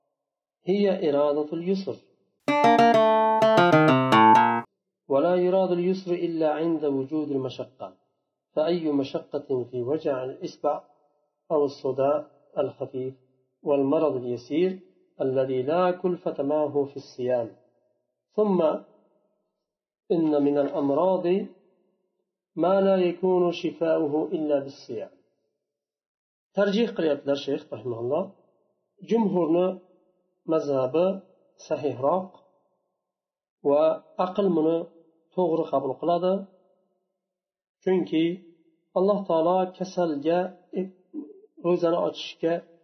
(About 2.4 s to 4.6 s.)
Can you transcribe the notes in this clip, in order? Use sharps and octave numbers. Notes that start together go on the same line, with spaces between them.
D4
A#3
A#3
A3
A3
F3
D#3
C3
A2
A#2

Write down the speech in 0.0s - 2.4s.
هي إرادة اليسر